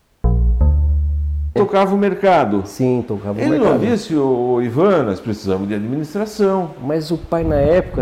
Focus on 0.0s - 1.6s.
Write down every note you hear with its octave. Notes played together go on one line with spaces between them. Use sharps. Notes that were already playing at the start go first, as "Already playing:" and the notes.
A#1
D2